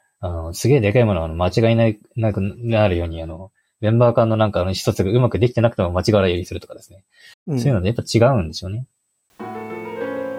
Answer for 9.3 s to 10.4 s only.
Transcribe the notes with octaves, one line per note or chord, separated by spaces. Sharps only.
A2 F#4
A4
F3 A4
A#4
C5
C#4 B4
C5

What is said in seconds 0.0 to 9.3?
あの、すげえでかいものをあの間違いない、なくなるように、あの、メンバー間のなんかあの一つがうまくできてなくても間違わないようにするとかですね。うん、そういうのでやっぱ違うんですよね。